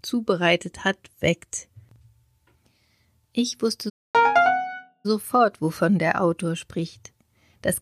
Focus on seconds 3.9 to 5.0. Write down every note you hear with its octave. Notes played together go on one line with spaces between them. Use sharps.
A#4
G#5
F5
F#5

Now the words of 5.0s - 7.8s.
sofort, wovon der Autor spricht. Das